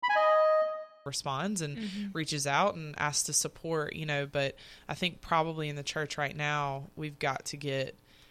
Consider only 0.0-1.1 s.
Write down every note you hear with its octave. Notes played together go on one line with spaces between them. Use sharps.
B5
G#5
D#5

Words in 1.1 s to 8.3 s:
responds and Mm-hmm. reaches out and asks to support you know but i think probably in the church right now we've got to get